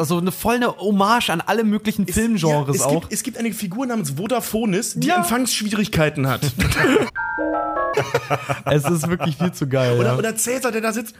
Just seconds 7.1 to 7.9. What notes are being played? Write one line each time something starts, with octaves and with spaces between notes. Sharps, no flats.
A5 A#5 F6 G6
D#4 B4 C#5 D5 E5
D5 F5 G#5 E6
F4 C5 D#5 E5 C#6 G#6